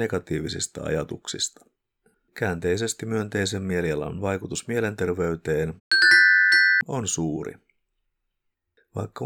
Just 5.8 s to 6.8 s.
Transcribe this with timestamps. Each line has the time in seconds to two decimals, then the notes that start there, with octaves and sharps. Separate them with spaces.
5.92 G6
6.02 F#6 A6
6.11 G6 B6
6.52 G6 B6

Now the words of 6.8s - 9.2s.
on suuri. Vaikka